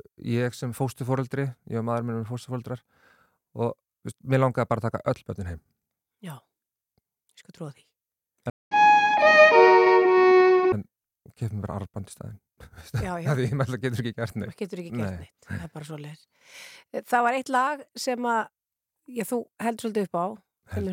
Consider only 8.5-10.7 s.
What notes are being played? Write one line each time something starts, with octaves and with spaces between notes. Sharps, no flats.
G#5
D#5
F#4 A#4
F#4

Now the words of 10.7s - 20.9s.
kefði mér bara arband í staðin Já, já. því alltaf getur ekki gert neitt getur ekki gert neitt. Það er bara svo leir. Það var eitt lag sem að, já, þú heldur svolítið upp á,